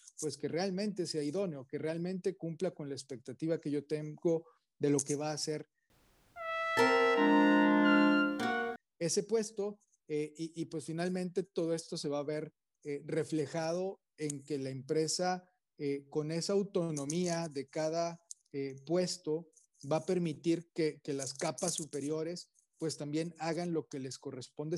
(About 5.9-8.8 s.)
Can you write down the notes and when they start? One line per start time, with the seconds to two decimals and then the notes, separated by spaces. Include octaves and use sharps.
6.39 E5
6.77 C4 A#4 A5
7.17 F3 G#3 D4 A#5
7.85 F6
8.39 A#3 F#4 F#5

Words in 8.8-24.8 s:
ese puesto. Eh, y, pues finalmente todo esto se va a ver eh, reflejado en que la empresa, con esa autonomía de cada puesto, va a permitir que, que las capas superiores pues también hagan lo que les corresponde